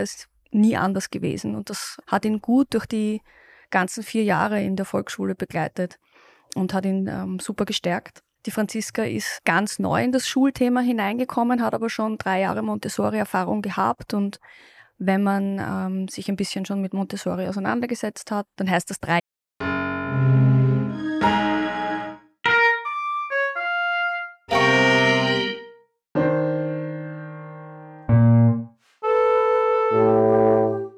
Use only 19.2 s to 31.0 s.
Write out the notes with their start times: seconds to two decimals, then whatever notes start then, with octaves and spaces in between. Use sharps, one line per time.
19.60 F#1
20.02 C3 G#3
20.84 D#4 G#6
21.21 B1 G#3 A#5
22.46 A#4
22.85 D6
23.31 C#5
23.56 F5
24.51 C3 G3 B3 G4 A#4 F5 G5 C#6
26.15 D#3 D4 C5
28.09 A#2
29.04 A4 B4
29.92 A2 G4